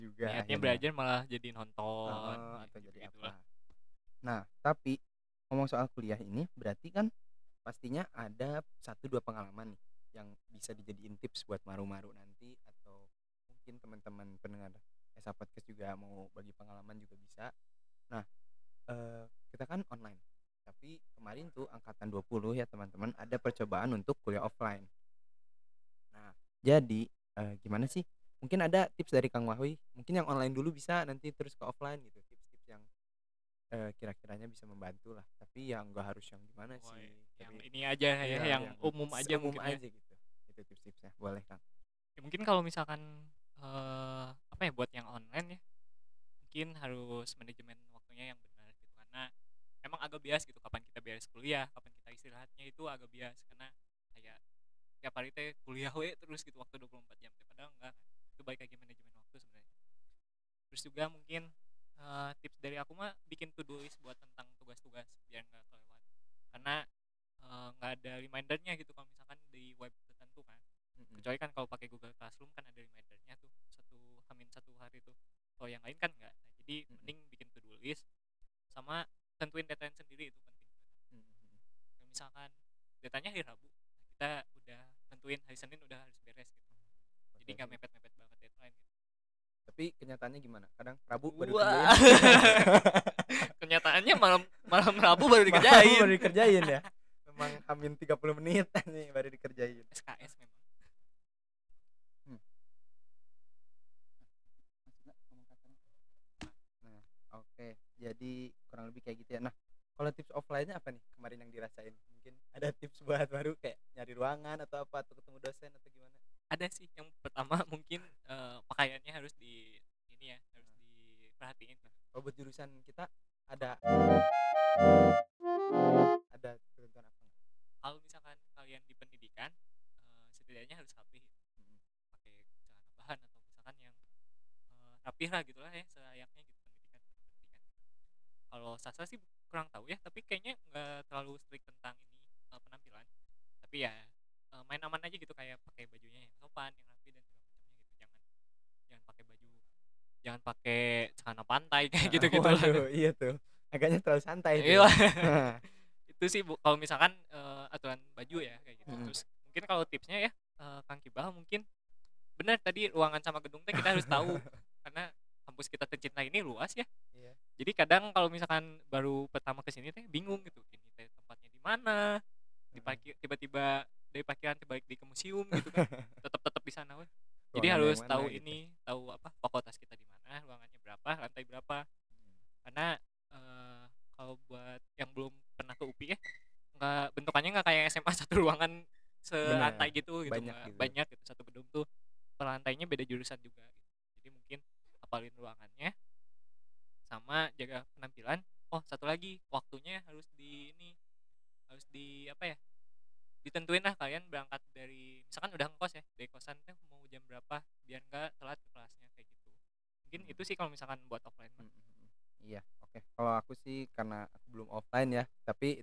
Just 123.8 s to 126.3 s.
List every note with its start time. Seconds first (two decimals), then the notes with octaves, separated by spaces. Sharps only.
123.85 F2 D#3 G3 B3 D5 F5
123.99 F5
124.08 D#5 G5
124.31 F5 G#5
124.54 D#5 G5
124.77 F2 D#3 G3 B3 D5 F5
125.43 F4
125.56 G4
125.69 C3 F3 B3 D4 F4 G#4
125.92 F4 G#4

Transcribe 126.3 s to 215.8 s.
ada ketentuan apa nggak? kalau misalkan kalian di pendidikan eh, setidaknya harus rapi Mm-mm. pakai celana bahan atau misalkan yang eh, rapih lah gitulah ya selayaknya gitu pendidikan pendidikan kalau sastra sih kurang tahu ya tapi kayaknya nggak terlalu strict tentang ini eh, penampilan tapi ya eh, main aman aja gitu kayak pakai bajunya yang sopan yang rapi dan segala macamnya gitu jangan jangan pakai baju jangan pakai celana pantai kayak gitu gitu Waduh, iya tuh. Agaknya terlalu santai tuh. Iya. itu sih Bu. kalau misalkan eh, aturan baju ya kayak gitu terus mungkin kalau tipsnya ya eh, Kang Kibal mungkin benar tadi ruangan sama gedung teh kita harus tahu karena kampus kita tercinta ini luas ya Iya. jadi kadang kalau misalkan baru pertama ke sini teh bingung gitu ini teh tempatnya di mana diparkir tiba-tiba dari parkiran balik di ke museum gitu kan tetap tetap di sana weh. jadi Ruangan harus tahu gitu. ini tahu apa fakultas kita di mana ruangannya berapa lantai berapa Hmm. karena eh, kalau buat yang belum pernah ke UPI ya nggak bentukannya nggak kayak SMA satu ruangan selantai gitu gitu banyak nggak- gitu. banyak gitu satu gedung tuh per lantainya beda jurusan juga hafalin ruangannya sama jaga penampilan oh satu lagi waktunya harus di ini harus di apa ya ditentuin lah kalian berangkat dari misalkan udah ngekos ya dari kosan teh mau jam berapa biar nggak telat ke kelasnya kayak gitu mungkin itu sih kalau misalkan buat offline mah Mm, mm, mm. Iya, oke. Kalau aku sih karena aku belum offline ya, tapi